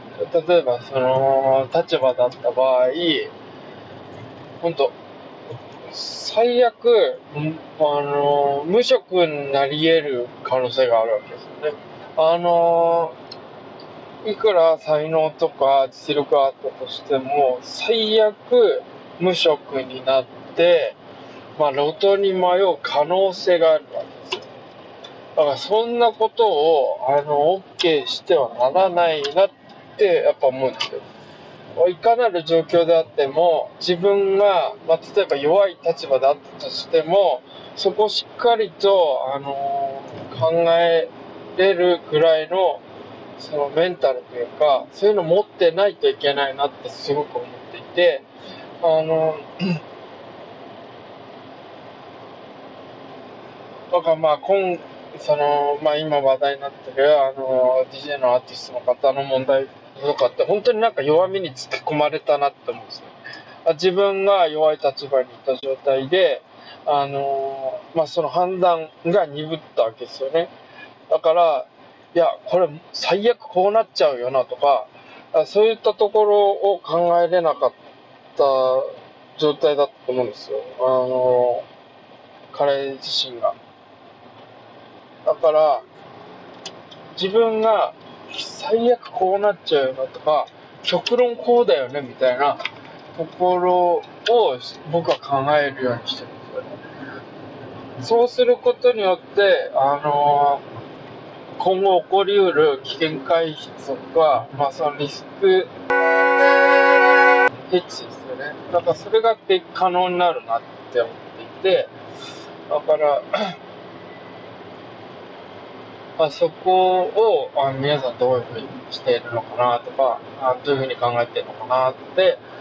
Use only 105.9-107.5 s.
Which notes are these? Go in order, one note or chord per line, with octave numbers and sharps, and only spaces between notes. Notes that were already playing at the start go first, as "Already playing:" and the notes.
Already playing: C#4 F#4 B4
E5
C#5
C#5
F#5
G#5
F#5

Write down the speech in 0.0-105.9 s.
例えばその立場だった場合、本当最悪、あの無職になり得る可能性があるわけですよね。あのいくら才能とか実力があったとしても、最悪無職になって、まあ、路頭に迷う可能性があるわけですよ。だから、そんなことを、あの、OK してはならないなって、ってやっぱ思うんですよ。いかなる状況であっても、自分が、まあ、例えば弱い立場であったとしても、そこをしっかりと、あの考えれるくらいの、そのメンタルというか、そういうの持ってないといけないなってすごく思っていて、あの、だからまあ今、その、まあ今話題になってる、あの、DJ のアーティストの方の問題 とかって、本当になんか弱みにつけ込まれたなって思うんですよ。自分が弱い立場にいた状態で、あの、まあその判断が鈍ったわけですよね。だから、いや、これ最悪こうなっちゃうよなとか、そういったところを考えれなかった状態だったと思うんですよ。あの、彼自身が。だから、自分が最悪こうなっちゃうよなとか、極論こうだよねみたいなところを僕は考えるようにしてるんですよね。そうすることによって、あのー、今後起こりうる危険回避とか、まあ、そのリスク